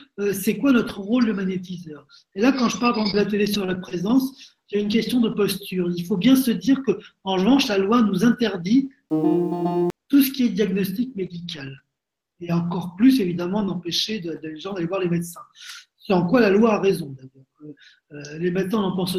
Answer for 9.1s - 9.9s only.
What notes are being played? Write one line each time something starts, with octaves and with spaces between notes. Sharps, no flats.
D#3
F3
F3
F3